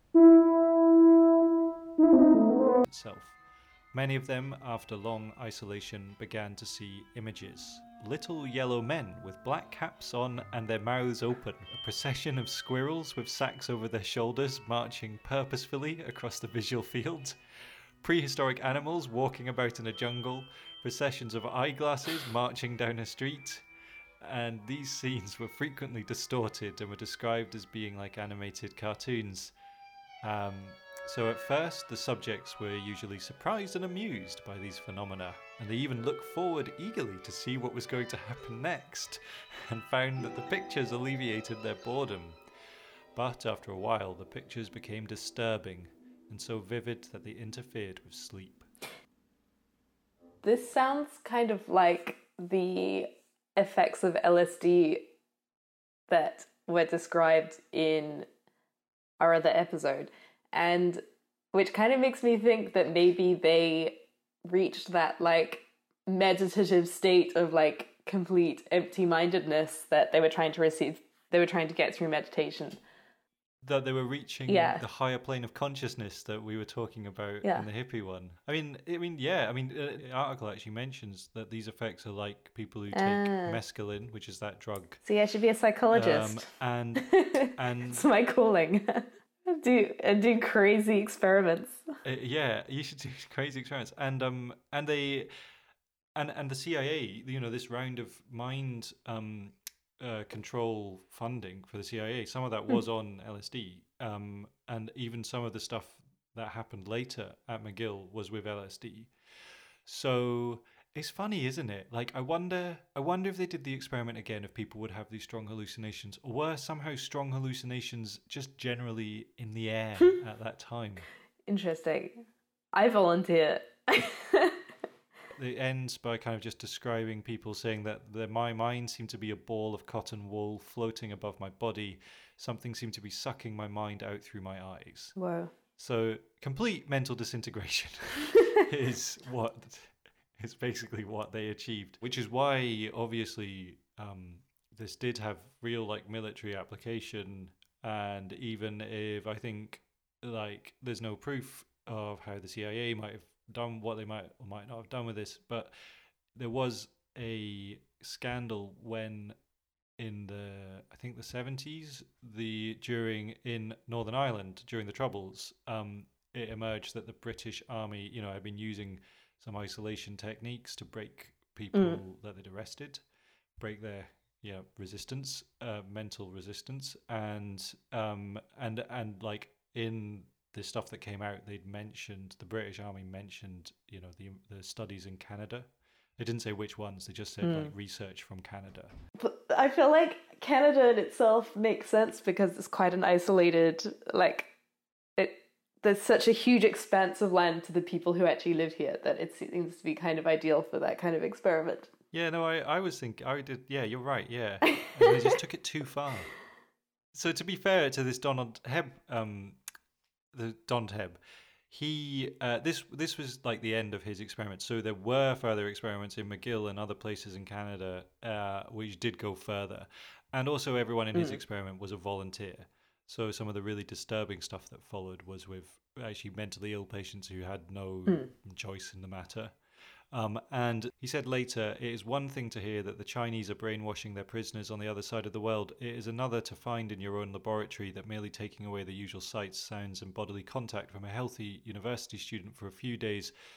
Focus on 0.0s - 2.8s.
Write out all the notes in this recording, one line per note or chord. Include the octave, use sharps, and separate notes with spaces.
E4
D#4
E4
C4
D#4
A3
B3
C4
B3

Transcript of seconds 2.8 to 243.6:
itself. Many of them, after long isolation, began to see images. Little yellow men with black caps on and their mouths open, a procession of squirrels with sacks over their shoulders marching purposefully across the visual field, prehistoric animals walking about in a jungle, processions of eyeglasses marching down a street, and these scenes were frequently distorted and were described as being like animated cartoons. Um, so at first, the subjects were usually surprised and amused by these phenomena, and they even looked forward eagerly to see what was going to happen next, and found that the pictures alleviated their boredom. But after a while, the pictures became disturbing and so vivid that they interfered with sleep. This sounds kind of like the effects of LSD that were described in our other episode, and which kind of makes me think that maybe they reached that like meditative state of like complete empty mindedness that they were trying to receive, they were trying to get through meditation. that they were reaching Yeah. the higher plane of consciousness that we were talking about Yeah. in the hippie one. I mean, I mean, yeah. I mean, uh, the article actually mentions that these effects are like people who take Ah. mescaline, which is that drug, See, I should be a psychologist. um, and and it's my calling. do and do crazy experiments. Uh, yeah, you should do crazy experiments, and um, and they, and and the CIA, you know, this round of mind um, uh, control funding for the CIA, some of that was on LSD, um, and even some of the stuff that happened later at McGill was with LSD. So it's funny, isn't it? Like I wonder I wonder if they did the experiment again if people would have these strong hallucinations or were somehow strong hallucinations just generally in the air at that time. Interesting. I volunteer. It ends by kind of just describing people saying that the, my mind seemed to be a ball of cotton wool floating above my body. Something seemed to be sucking my mind out through my eyes. Whoa. So complete mental disintegration is what is basically what they achieved, which is why obviously um, this did have real like military application. And even if I think like there's no proof of how the CIA might have done what they might or might not have done with this, but there was a scandal when in the I think the seventies, the during in Northern Ireland during the Troubles, um, it emerged that the British Army, you know, had been using some isolation techniques to break people that they'd arrested, break their yeah resistance, uh, mental resistance, and um and and like in the stuff that came out, they'd mentioned the British Army mentioned you know the the studies in Canada. They didn't say which ones. They just said like research from Canada. But I feel like Canada in itself makes sense because it's quite an isolated, like. There's such a huge expanse of land to the people who actually live here that it seems to be kind of ideal for that kind of experiment. Yeah, no, I, I was thinking, I did, yeah, you're right, yeah. And they just took it too far. So to be fair to this Donald Hebb, um, the Donald Hebb, he, uh, this this was like the end of his experiment. So there were further experiments in McGill and other places in Canada, uh, which did go further. And also everyone in his experiment was a volunteer. So some of the really disturbing stuff that followed was with actually mentally ill patients who had no choice in the matter. Um, and he said later, it is one thing to hear that the Chinese are brainwashing their prisoners on the other side of the world. It is another to find in your own laboratory that merely taking away the usual sights, sounds, and bodily contact from a healthy university student for a few days